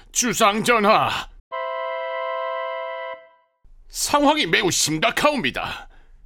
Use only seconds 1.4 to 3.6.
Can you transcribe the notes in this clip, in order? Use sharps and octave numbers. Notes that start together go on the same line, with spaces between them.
C5 E5 B5 C6